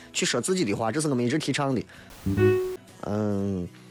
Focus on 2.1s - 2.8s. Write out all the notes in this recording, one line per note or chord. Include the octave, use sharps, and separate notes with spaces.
G2
G#2 F#4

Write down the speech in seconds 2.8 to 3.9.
嗯，